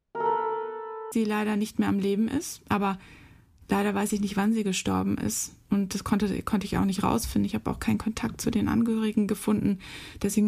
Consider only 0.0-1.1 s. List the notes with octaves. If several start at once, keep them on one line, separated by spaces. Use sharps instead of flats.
A#4
A4
B4